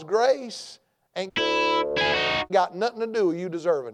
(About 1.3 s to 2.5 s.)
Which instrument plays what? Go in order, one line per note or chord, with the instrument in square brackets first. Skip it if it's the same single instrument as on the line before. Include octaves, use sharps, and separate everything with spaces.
[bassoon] D2 [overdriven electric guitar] E4
[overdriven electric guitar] E4 G#4
D#4 F#4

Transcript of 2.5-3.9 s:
got nothing to do with you deserving